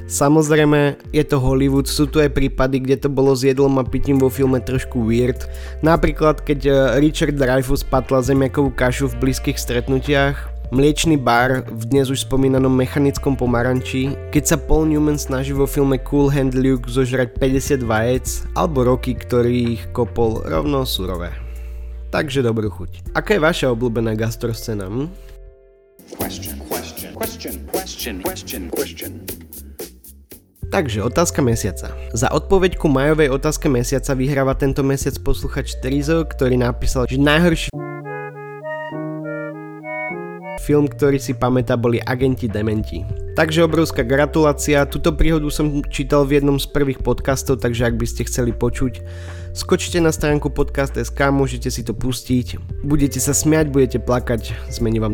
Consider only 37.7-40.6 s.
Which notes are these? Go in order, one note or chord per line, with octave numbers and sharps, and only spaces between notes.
D3 D4 F4
G#4 B4
G#4
D#5 A#5
D#3 D#4 F#4
A#4 D5
G#4
D#5 F#5 B5
F3 F4 G#4
D5 F#5 A#5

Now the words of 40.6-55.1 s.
film, ktorý si pamätá, boli Agenti Dementi. Takže obrovská gratulácia, túto príhodu som čítal v jednom z prvých podcastov, takže ak by ste chceli počuť, skočte na stránku podcast.sk, môžete si to pustiť, budete sa smiať, budete plakať, zmení vám